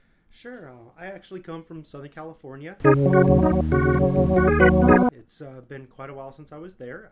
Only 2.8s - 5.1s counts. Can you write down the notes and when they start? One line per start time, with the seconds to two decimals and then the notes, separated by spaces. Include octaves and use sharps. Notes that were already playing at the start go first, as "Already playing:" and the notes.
2.84 C#3 D#4 G#4
3.06 F#3
3.13 F#4
3.28 D#2
3.43 D#4
3.50 D#2
3.72 C#3 F#4
3.94 F#3
4.16 D#2
4.36 D#2 F#4
4.47 G#4
4.60 F#3 F#4 B4
4.82 B3
4.88 D#4 G#4